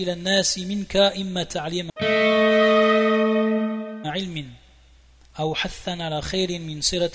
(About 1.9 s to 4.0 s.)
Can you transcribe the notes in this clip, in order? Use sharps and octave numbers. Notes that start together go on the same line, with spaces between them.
A3 D#5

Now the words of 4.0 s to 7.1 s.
علم أو حثا على خير من صلة